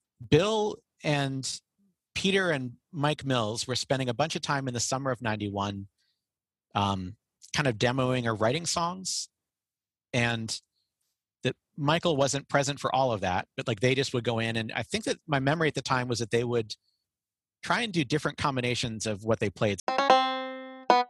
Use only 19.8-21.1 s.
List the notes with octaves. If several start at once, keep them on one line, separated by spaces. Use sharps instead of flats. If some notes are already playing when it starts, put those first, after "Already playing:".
C4
C#4
C4
B3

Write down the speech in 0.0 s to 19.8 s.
Bill and Peter and Mike Mills were spending a bunch of time in the summer of 91 um, kind of demoing or writing songs. And that Michael wasn't present for all of that, but like they just would go in and I think that my memory at the time was that they would try and do different combinations of what they played.